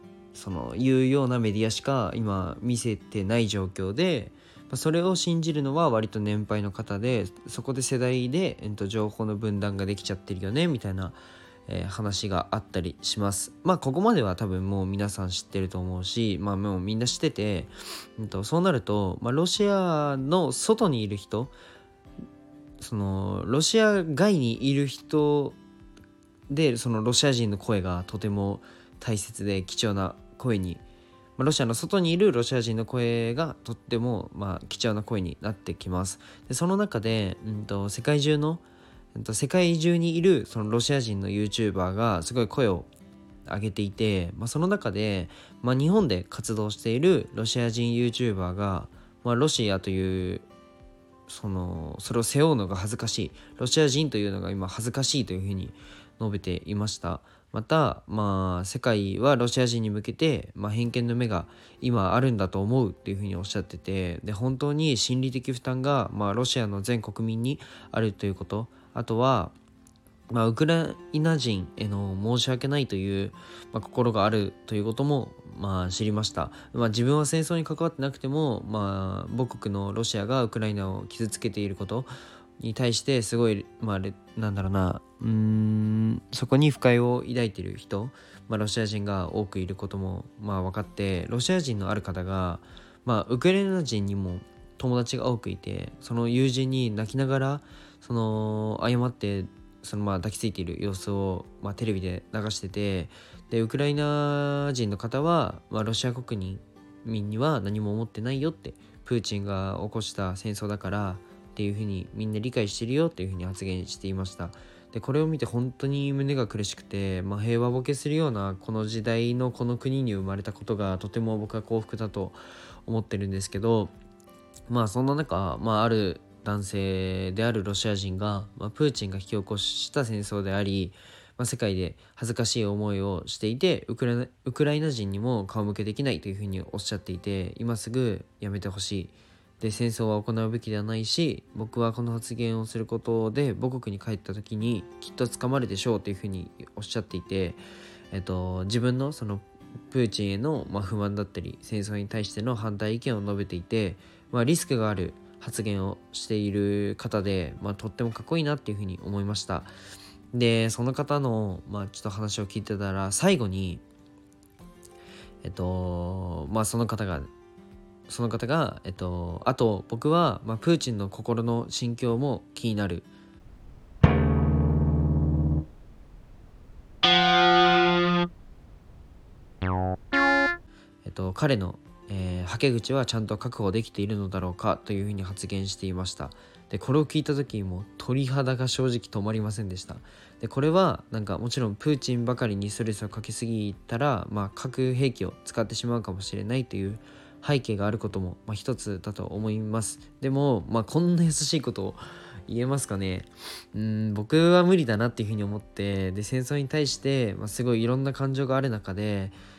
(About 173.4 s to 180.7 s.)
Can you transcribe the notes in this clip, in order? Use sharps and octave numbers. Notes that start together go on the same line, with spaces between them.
D#2 C#3 A3
F3 F#5
F#2
C#4 F4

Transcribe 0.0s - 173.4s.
その言うようなメディアしか今見せてない状況でまあそれを信じるのは割と年配の方でそこで世代で、えっと、情報の分断ができちゃってるよねみたいな、えー、話があったりします。まあここまでは多分もう皆さん知ってると思うしまあもうみんな知ってて、えっと、そうなると、まあ、ロシアの外にいる人そのロシア外にいる人でそのロシア人の声がとても大切で貴重な声に、まあ、ロシアの外にいるロシア人の声がとっても、まあ、貴重な声になってきます。でその中で、うんと、世界中の、うんと、世界中にいるそのロシア人の YouTuber がすごい声を 上げていて、まあ、その中で、まあ、日本で活動しているロシア人 YouTuber が、まあ、ロシアというそのそれを背負うのが恥ずかしい。ロシア人というのが今恥ずかしいというふうに述べていました。またまあ世界はロシア人に向けて、まあ、偏見の目が今あるんだと思うっていうふうにおっしゃっててで本当に心理的負担が、まあ、ロシアの全国民にあるということ。あとはまあ、ウクライナ人への申し訳ないという、まあ、心があるということも、まあ、知りました、まあ、自分は戦争に関わってなくても、まあ、母国のロシアがウクライナを傷つけていることに対してすごい、まあ、なんだろうな。うんそこに不快を抱いている人、まあ、ロシア人が多くいることも、まあ、分かってロシア人のある方が、まあ、ウクライナ人にも友達が多くいてその友人に泣きながらその謝ってそのまあ抱きついている様子を、まあ、テレビで流しててでウクライナ人の方は、まあ、ロシア国民には何も思ってないよってプーチンが起こした戦争だからっていうふうにみんな理解してるよっていうふうに発言していました。でこれを見て本当に胸が苦しくて、まあ、平和ボケするようなこの時代のこの国に生まれたことがとても僕は幸福だと思ってるんですけどまあそんな中、まあ、ある男性であるロシア人が、まあ、プーチンが引き起こした戦争であり、まあ、世界で恥ずかしい思いをしていてウクラウクライナ人にも顔向けできないというふうにおっしゃっていて今すぐやめてほしい。で戦争は行うべきではないし僕はこの発言をすることで母国に帰った時にきっと捕まるでしょうというふうにおっしゃっていて、えっと、自分のそのプーチンへの、ま不満だったり戦争に対しての反対意見を述べていて、まあ、リスクがある発言をしている方で、まあ、とってもかっこいいなっていうふうに思いました。でその方の、まあ、ちょっと話を聞いてたら最後にえっとまあその方がその方がえっとあと僕は、まあ、プーチンの心の心境も気になる